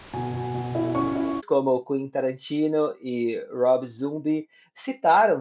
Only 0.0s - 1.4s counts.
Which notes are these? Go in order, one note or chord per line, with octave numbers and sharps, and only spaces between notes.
B2 G#5
B2
B2
E4
C#4 C#6
E4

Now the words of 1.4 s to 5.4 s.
como Quentin Tarantino e Rob Zombie citaram